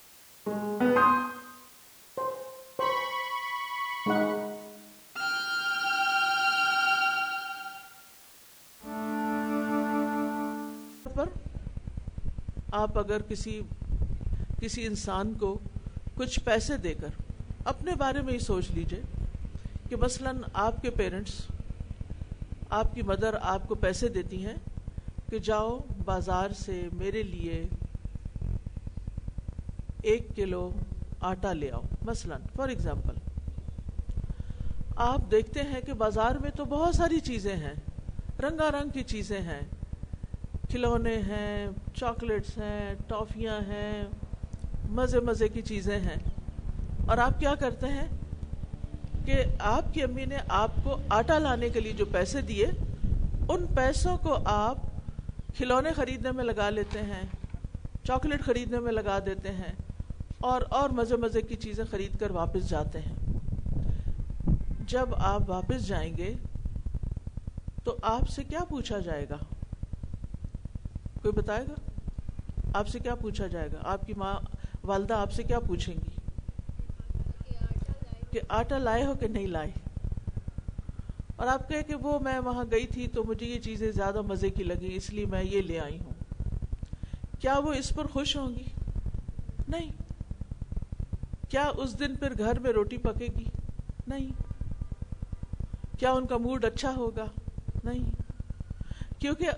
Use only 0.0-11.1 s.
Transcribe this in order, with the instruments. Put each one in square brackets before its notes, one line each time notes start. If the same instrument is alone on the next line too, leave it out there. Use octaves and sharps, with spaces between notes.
[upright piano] G#3
B3
C6 D#6 G6
[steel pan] C5
[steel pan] C5 [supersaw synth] B5 C#6
[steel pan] G#3 D#4 F#5
[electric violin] G5 F6
[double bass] A3 D4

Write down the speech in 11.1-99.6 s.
پر آپ اگر کسی کسی انسان کو کچھ پیسے دے کر اپنے بارے میں ہی سوچ لیجیے کہ مثلا آپ کے پیرنٹس، آپ کی مدر آپ کو پیسے دیتی ہیں کہ جاؤ بازار سے میرے لیے ایک کلو آٹا لے آؤ، مثلا فار ایگزامپل آپ دیکھتے ہیں کہ بازار میں تو بہت ساری چیزیں ہیں، رنگا رنگ کی چیزیں ہیں۔ کھلونے ہیں، چاکلیٹس ہیں، ٹافیاں ہیں، مزے مزے کی چیزیں ہیں۔ اور آپ کیا کرتے ہیں؟ کہ آپ کی امی نے آپ کو آٹا لانے کے لیے جو پیسے دیے، ان پیسوں کو آپ کھلونے خریدنے میں لگا لیتے ہیں، چاکلیٹ خریدنے میں لگا دیتے ہیں، اور اور مزے مزے کی چیزیں خرید کر واپس جاتے ہیں۔ جب آپ واپس جائیں گے، تو آپ سے کیا پوچھا جائے گا؟ کوئی بتائے گا؟ آپ سے کیا پوچھا جائے گا؟ آپ کی ماں والدہ آپ سے کیا پوچھیں گی؟ کہ آٹا لائے ہو کہ نہیں لائے؟ اور آپ کہے کہ وہ میں وہاں گئی تھی تو مجھے یہ چیزیں زیادہ مزے کی لگی اس لیے میں یہ لے آئی ہوں۔ کیا وہ اس پر خوش ہوں گی؟ نہیں۔ کیا اس دن پھر گھر میں روٹی پکے گی؟ نہیں۔ کیا ان کا موڈ اچھا ہوگا؟ نہیں۔ کیونکہ